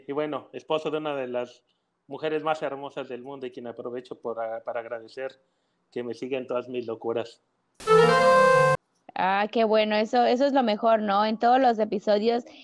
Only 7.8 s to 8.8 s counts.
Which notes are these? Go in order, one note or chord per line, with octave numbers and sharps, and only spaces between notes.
E3 A4
A#4
A#3 C5
G3 C5
E3
D3